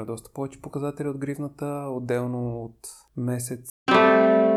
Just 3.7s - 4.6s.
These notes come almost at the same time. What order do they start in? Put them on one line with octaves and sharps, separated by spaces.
C4 G3 A3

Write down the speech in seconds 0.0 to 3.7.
доста повече показатели от гривната. Отделно от месец